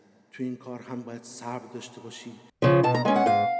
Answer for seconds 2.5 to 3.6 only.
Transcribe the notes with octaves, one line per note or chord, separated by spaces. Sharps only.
C#3 F3
B2 A5
A#5
G#3 C#4 G#5
F#5
G#2 F5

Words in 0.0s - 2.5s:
تو این کار هم باید صبر داشته باشی